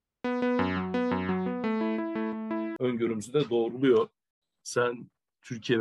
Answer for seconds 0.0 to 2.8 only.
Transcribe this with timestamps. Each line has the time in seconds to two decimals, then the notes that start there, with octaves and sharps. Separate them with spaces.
0.24 B3
0.42 B3
0.59 F#2
0.76 F#3
0.94 B3
1.11 F#2
1.29 F#3
1.46 B3
1.64 A3
1.81 E4
1.98 E4
2.15 A3
2.33 A3
2.51 E4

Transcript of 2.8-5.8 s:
öngörümüzü de doğruluyor. Sen Türkiye